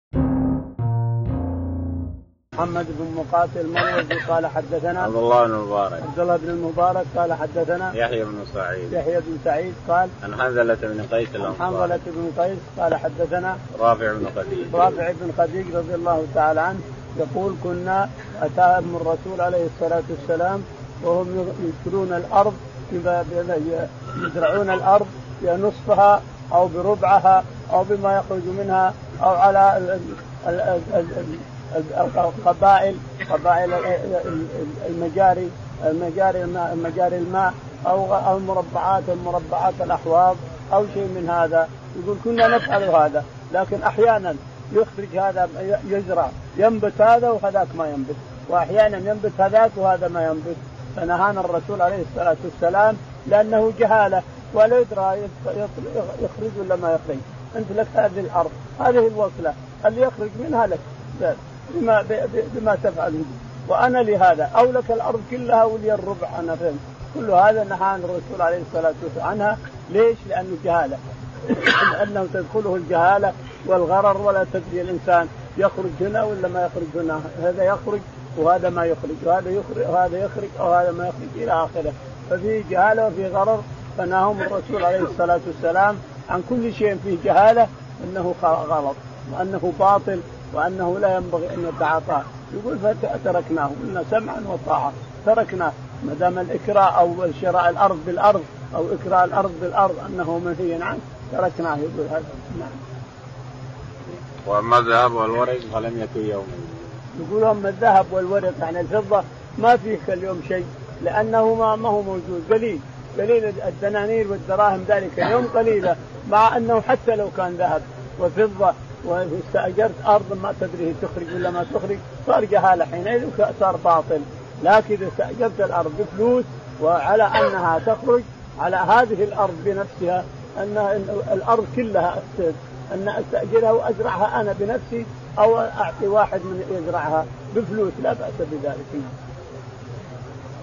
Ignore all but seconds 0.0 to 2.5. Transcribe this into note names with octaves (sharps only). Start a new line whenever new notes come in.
D1 G#1 F#2 C4
A#2
A#1 F2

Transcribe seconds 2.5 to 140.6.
محمد بن مقاتل مروزي قال حدثنا عبد الله بن المبارك. عبد الله بن المبارك قال حدثنا يحيى بن سعيد. يحيى بن سعيد قال عن حنزلة بن قيس الأنصاري. حنظلة بن قيس قال حدثنا رافع بن خديج. رافع بن خديج رضي الله تعالى عنه يقول كنا اتاهم الرسول عليه الصلاة والسلام وهم يشترون الأرض يزرعون الأرض بنصفها أو بربعها أو بما يخرج منها أو على القبائل قبائل المجاري المجاري مجاري الماء أو أو المربعات الأحواض أو شيء من هذا. يقول كنا نفعل هذا لكن أحيانا يخرج هذا يزرع ينبت هذا وهذاك ما ينبت وأحيانا ينبت هذاك وهذا ما ينبت. فنهانا الرسول عليه الصلاة والسلام لأنه جهالة ولا يدرى يخرج ولا ما يخرج. أنت لك هذه الأرض هذه الوصلة. اللي يخرج منها لك. بما بما تفعل وأنا لهذا. أو لك الأرض كلها ولي الربع أنا فهمت. كل هذا نهانا الرسول عليه الصلاة والسلام عنها. ليش؟ لأنه جهاله لأنه تدخله الجهالة والغرر ولا تدري الإنسان يخرج هنا ولا ما يخرج هنا. هذا يخرج وهذا ما يخرج. وهذا يخرج وهذا يخرج وهذا ما يخرج إلى آخره. ففي جهالة وفي غرر فنهاهم الرسول عليه الصلاة والسلام عن كل شيء فيه جهالة إنه غلط. وأنه باطل وأنه لا ينبغي أن يتعاطاه. يقول فتركناه. قلنا سمعا وطاعة. تركناه ما دام الاكراء أو شراء الأرض بالأرض أو اكراء الأرض بالأرض أنه منهي عنه تركناه. يقول هذا. نعم. وأما الذهب والورق فلم يكن يوما. يقول اما الذهب والورق يعني الفضة ما فيه كاليوم شيء لأنه ما, ما هو موجود. قليل. قليل الدنانير والدراهم ذلك اليوم قليلة مع أنه حتى لو كان ذهب وفضة واستاجرت أرض ما تدري تخرج ولا ما تخرج صار جهاله حينئذ صار باطل. لكن إذا استأجرت الأرض بفلوس وعلى أنها تخرج على هذه الأرض بنفسها أن الأرض كلها أن أستأجرها وأزرعها أنا بنفسي أو أعطي واحد من يزرعها بفلوس لا بأس بذلك.